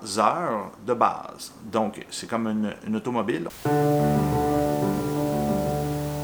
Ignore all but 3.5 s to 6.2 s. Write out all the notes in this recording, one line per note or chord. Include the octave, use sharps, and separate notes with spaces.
D3
D4
D2
G3
D3
D4
D2
G3
D3
D4
D2
G3
D3
D4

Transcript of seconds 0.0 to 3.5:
heures de base. Donc, c'est comme une, automobile.